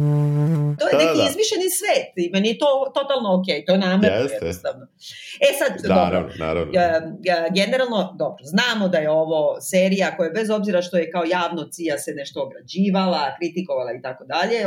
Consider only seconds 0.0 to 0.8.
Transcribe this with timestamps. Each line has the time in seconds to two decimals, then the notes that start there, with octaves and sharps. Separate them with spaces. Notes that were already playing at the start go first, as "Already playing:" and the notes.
Already playing: D3
0.47 E3
0.55 D3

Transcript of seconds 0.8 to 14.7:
to je neki da, da. izmišljeni svet i meni je to totalno ok, to je namerno yes. jednostavno. E sad, naravno, dobro, naravno. generalno, dobro, znamo da je ovo serija koja bez obzira što je kao javno cija se nešto ograđivala, kritikovala i tako dalje,